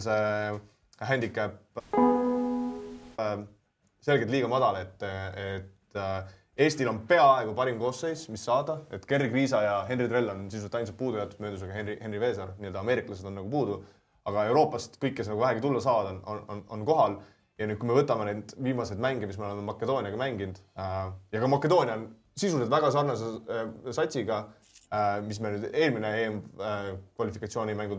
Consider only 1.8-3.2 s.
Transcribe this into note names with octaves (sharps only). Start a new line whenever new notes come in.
B3 G#4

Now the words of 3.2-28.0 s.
äh, selgelt liiga madal, et, et äh, Eestil on peaaegu parim koosseis, mis saada, et Gerri Kriisa ja Henri Trell on sisuliselt ainsad puudujäätud möödusega, Henri, Henri Veesaar, nii-öelda ameeriklased on nagu puudu. aga Euroopast kõik, kes nagu vähegi tulla saavad, on, on, on, kohal. ja nüüd, kui me võtame neid viimaseid mänge, mis me oleme Makedooniaga mänginud äh, ja ka Makedoonia on sisuliselt väga sarnase äh, satsiga äh, mis me nüüd eelmine EM äh, kvalifikatsioonimängud